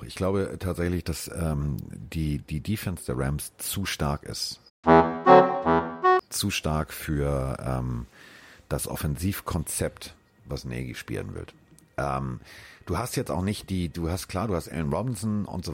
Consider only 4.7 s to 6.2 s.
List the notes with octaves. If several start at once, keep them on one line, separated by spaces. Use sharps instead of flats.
E2
D3 F#3 C4 F#4
E2
F#4